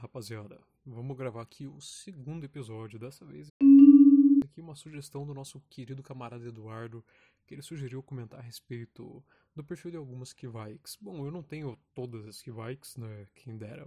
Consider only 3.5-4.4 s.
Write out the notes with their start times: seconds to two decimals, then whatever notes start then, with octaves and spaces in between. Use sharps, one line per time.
3.61 C#4
3.79 D4